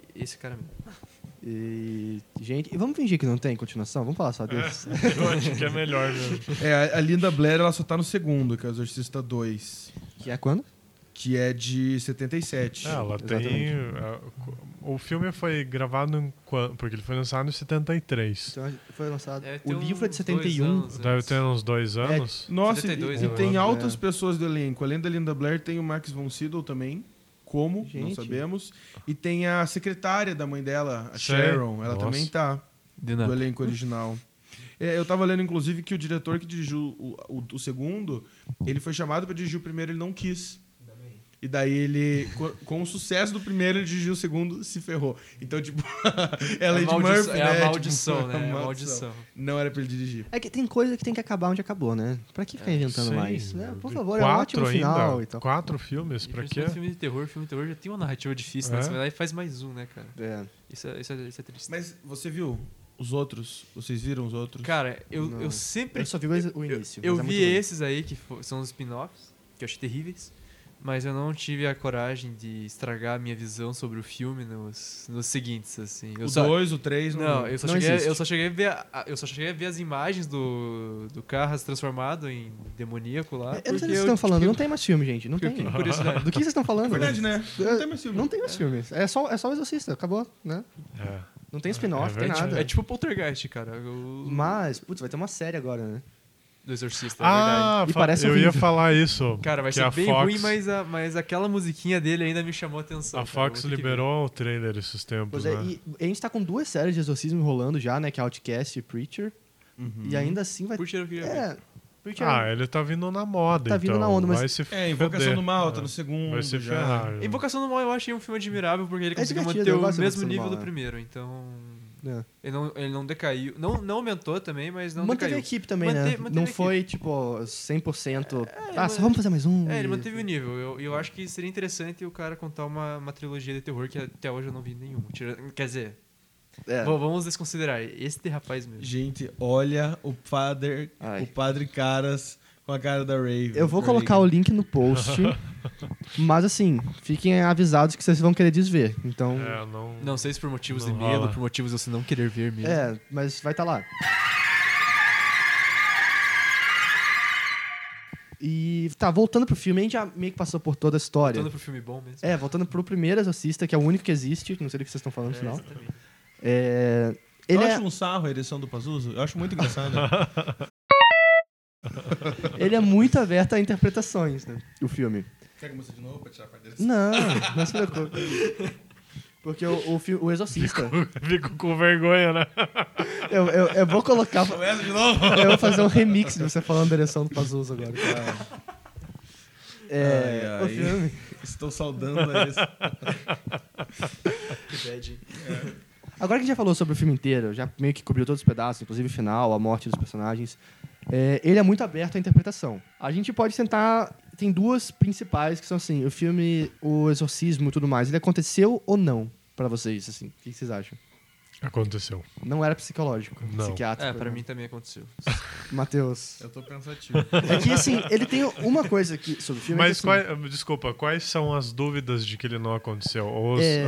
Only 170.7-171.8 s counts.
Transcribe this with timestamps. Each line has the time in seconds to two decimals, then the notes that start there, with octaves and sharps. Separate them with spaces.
170.91 C#5
171.01 A#5
171.11 E5